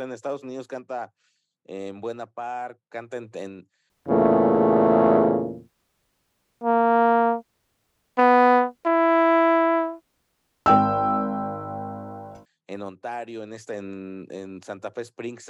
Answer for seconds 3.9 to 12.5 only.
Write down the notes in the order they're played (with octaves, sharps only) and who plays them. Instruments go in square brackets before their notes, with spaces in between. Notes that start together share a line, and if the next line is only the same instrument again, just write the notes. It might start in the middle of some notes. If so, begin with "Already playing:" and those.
[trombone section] E2 A#2 C#3 A3
[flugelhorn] A#3
[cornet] B3
E4
[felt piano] G#1 G5 E6